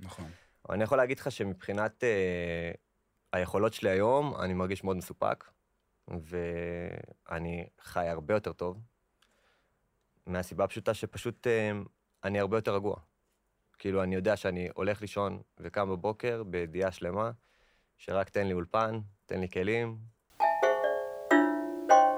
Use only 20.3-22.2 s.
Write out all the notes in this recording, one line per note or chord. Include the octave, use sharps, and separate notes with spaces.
E5 G#5 A5
G#4 C5 E5 F#5 C#6
D5
D4 E4 F4 C#5 E5 E6
C5 C#5 D#5 G5 C6 C#6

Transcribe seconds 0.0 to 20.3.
נכון. אבל אני יכול להגיד לך שמבחינת היכולות שלי היום, אני מרגיש מאוד מסופק, ואני חי הרבה יותר טוב, מהסיבה הפשוטה שפשוט אה, אני הרבה יותר רגוע. כאילו, אני יודע שאני הולך לישון וקם בבוקר בידיעה שלמה, שרק תן לי אולפן, תן לי כלים,